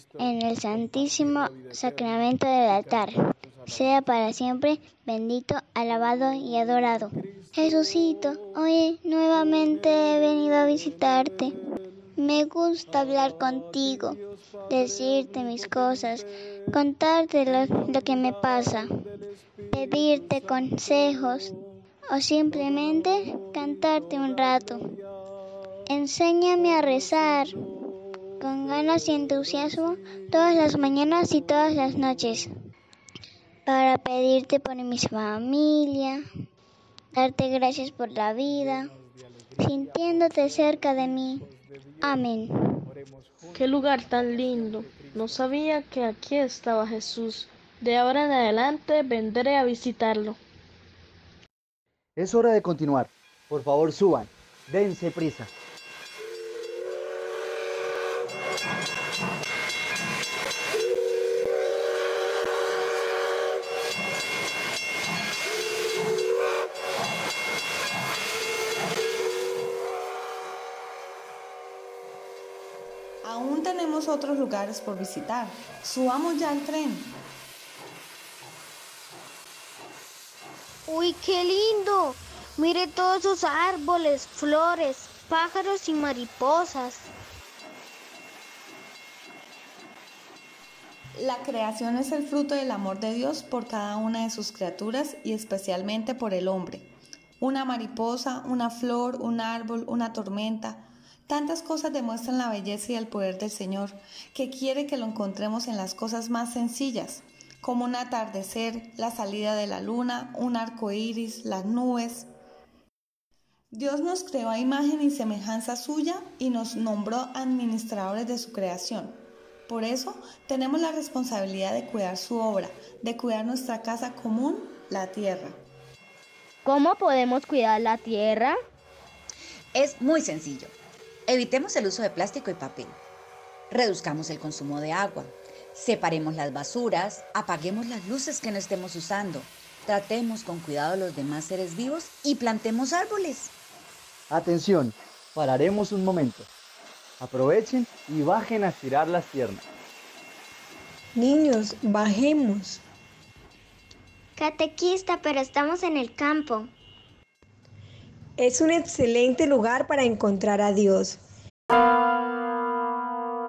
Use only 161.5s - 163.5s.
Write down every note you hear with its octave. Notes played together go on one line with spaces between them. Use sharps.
A#3 B3 F5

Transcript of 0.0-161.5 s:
en el santísimo sacramento del altar. Sea para siempre bendito, alabado y adorado. Jesucito, hoy nuevamente he venido a visitarte. Me gusta hablar contigo, decirte mis cosas, contarte lo, lo que me pasa, pedirte consejos o simplemente cantarte un rato. Enséñame a rezar con ganas y entusiasmo todas las mañanas y todas las noches para pedirte por mi familia, darte gracias por la vida, sintiéndote cerca de mí. Amén. Qué lugar tan lindo. No sabía que aquí estaba Jesús. De ahora en adelante vendré a visitarlo. Es hora de continuar. Por favor, suban. Dense prisa. Aún tenemos otros lugares por visitar. Subamos ya al tren. ¡Uy, qué lindo! Mire todos esos árboles, flores, pájaros y mariposas. La creación es el fruto del amor de Dios por cada una de sus criaturas y especialmente por el hombre. Una mariposa, una flor, un árbol, una tormenta, tantas cosas demuestran la belleza y el poder del Señor, que quiere que lo encontremos en las cosas más sencillas, como un atardecer, la salida de la luna, un arco iris, las nubes. Dios nos creó a imagen y semejanza suya y nos nombró administradores de su creación. Por eso tenemos la responsabilidad de cuidar su obra, de cuidar nuestra casa común, la tierra. ¿Cómo podemos cuidar la tierra? Es muy sencillo. Evitemos el uso de plástico y papel. Reduzcamos el consumo de agua. Separemos las basuras, apaguemos las luces que no estemos usando, tratemos con cuidado a los demás seres vivos y plantemos árboles. Atención, pararemos un momento. Aprovechen y bajen a estirar las piernas. Niños, bajemos. Catequista, pero estamos en el campo. Es un excelente lugar para encontrar a Dios.